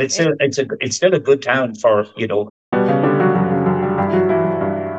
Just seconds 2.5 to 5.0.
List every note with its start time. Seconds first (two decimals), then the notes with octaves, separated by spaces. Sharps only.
2.72 B2 G3 B3
2.88 C#3
3.03 D3 G3 D4
3.20 F#3 G3 F#4
3.35 F#2 F#3 F#4
3.52 C#3
3.66 F#2
3.83 G3
3.98 G2 G3 G4
4.07 E4
4.13 F#3 F#4
4.29 E3 F#3 E4
4.44 F#3
4.61 G2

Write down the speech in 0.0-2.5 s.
it's still it's a it's still a good town for you know